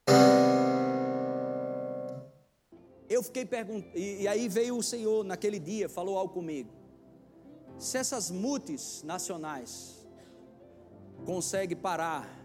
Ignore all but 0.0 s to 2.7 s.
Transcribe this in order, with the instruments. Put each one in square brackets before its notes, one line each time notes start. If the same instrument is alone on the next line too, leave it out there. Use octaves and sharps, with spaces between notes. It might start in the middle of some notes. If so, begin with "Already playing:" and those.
[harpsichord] C3 D#3 G3 G#3 B3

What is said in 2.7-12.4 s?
eu fiquei perguntando, e aí veio o Senhor naquele dia, falou algo comigo. Se essas multinacionais conseguem parar